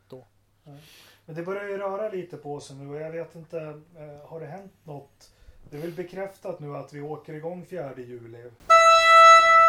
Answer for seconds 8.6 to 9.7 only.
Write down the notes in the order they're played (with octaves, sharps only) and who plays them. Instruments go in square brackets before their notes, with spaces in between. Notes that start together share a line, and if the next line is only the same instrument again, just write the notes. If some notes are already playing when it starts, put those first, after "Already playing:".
[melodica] E5 E6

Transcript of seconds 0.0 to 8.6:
då. Men det börjar ju röra lite på sig nu och jag vet inte. Eh, har det hänt något? Det är väl bekräftat nu att vi åker igång 4 juli